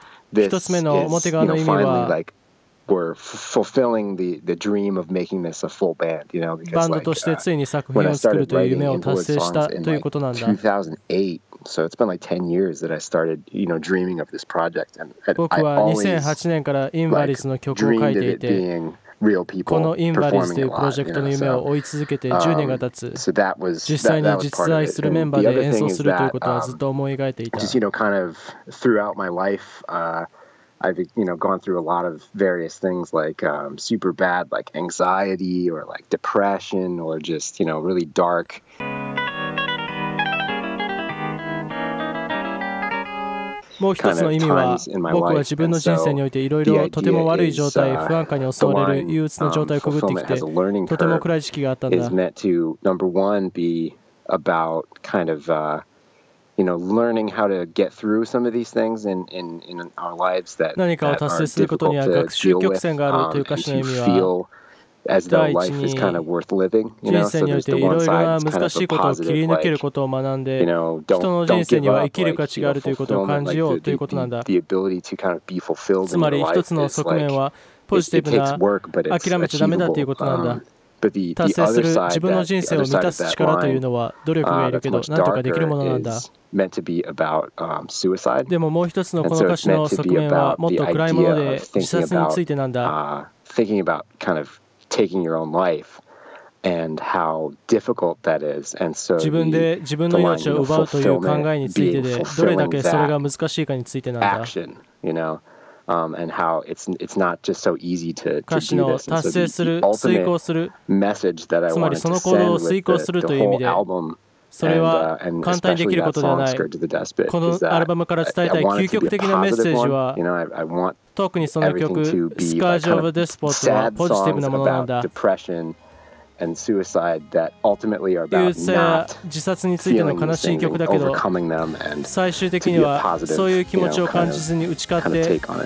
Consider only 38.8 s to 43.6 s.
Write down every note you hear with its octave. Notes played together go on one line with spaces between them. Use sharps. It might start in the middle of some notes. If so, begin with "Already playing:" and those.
Already playing: C#3 G#3 B3 B4
B4
D#3 G3 B3 C#5
C#5
B4
A#4
D#3 G3 B3 B4
G#5
G5
E5
G5
G3 A#3 C#4 G#4
E4
G#4
G4
E4
D#3 G#3 B3 G4
E4
E3 A#3 C#4 D#4
D#4
E4
G3 A#3 C#4 D#4
E4
G4
G#4
G3 C#4 A#4
G#4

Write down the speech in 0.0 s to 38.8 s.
this 一つ目の表 you 側の know, 意味は finally like we're fulfilling the the dream of making this a full band, you know, バ because ンド like として uh, ついに作品を作るという夢を達成したという like ことなんだ。2008, so it's been like 10 years that I started, you know, dreaming of this project, and, and 僕は always 2008年からインバリ like スの曲を書 dreamed い of てい it て、being real このインバリスというプロジェクトの夢を追い続けて10年が経つ 実際に実在するメンバーで演奏するということはずっと思い描いていた。just you know kind of throughout my life uh, i've you know gone through a lot of various things like um, super bad like anxiety or like depression or just you know really dark